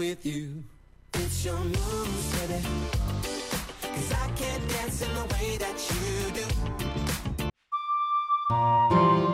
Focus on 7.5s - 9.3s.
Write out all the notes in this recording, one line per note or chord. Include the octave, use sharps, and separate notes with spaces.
D6
A#2 A#5
E3 F3 G3 C6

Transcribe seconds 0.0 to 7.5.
with you. It's your moves, baby. Cause I can't dance in the way that you do.